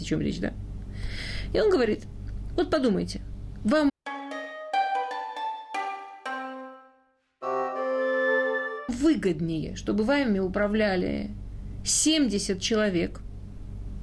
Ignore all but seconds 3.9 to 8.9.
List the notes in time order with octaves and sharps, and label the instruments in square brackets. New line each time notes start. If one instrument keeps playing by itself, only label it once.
[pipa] C#4
D#5
G5
B4
A5
A5
G4
C4
[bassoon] C3 [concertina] F#4 G4 E6 [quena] D#5
[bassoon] C4 [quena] A4 [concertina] D5
[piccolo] A6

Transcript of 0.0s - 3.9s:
о чем речь, да? И он говорит, вот подумайте, вам